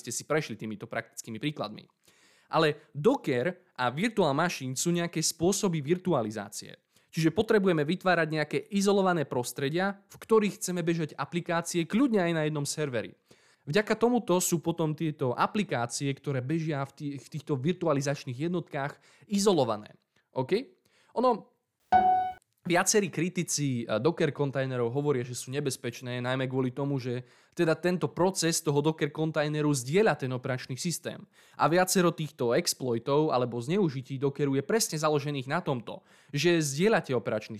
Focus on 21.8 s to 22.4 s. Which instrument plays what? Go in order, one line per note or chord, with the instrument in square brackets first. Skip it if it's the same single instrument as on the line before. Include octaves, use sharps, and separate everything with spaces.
[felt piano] F#5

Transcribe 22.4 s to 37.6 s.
Viacerí kritici eh, Docker kontajnerov hovoria, že sú nebezpečné, najmä kvôli tomu, že teda tento proces toho Docker kontajneru zdieľa ten operačný systém. A viacero týchto exploitov alebo zneužití Dockeru je presne založených na tomto, že zdieľate operačný